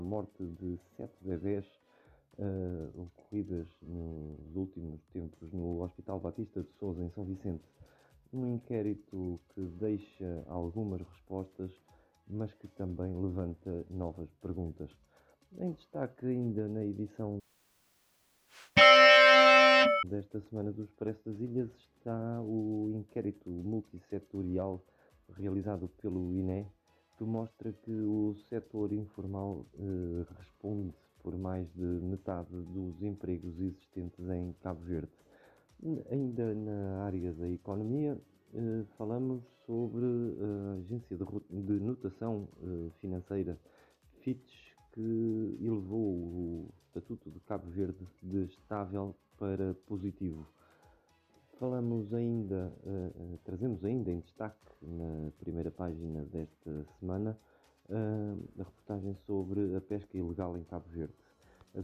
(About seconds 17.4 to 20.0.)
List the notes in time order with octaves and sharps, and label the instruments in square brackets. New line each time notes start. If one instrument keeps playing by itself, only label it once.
[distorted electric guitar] C4 [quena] D5 [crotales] E6 C#7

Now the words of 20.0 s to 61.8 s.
desta semana do Expresso das Ilhas está o inquérito multissetorial realizado pelo INE, mostra que o setor informal eh, responde por mais de metade dos empregos existentes em Cabo Verde. Ainda na área da economia, eh, falamos sobre a agência de, de notação eh, financeira Fitch, que elevou o estatuto de Cabo Verde de estável para positivo. Falamos ainda, uh, trazemos ainda em destaque na primeira página desta semana uh, a reportagem sobre a pesca ilegal em Cabo Verde. A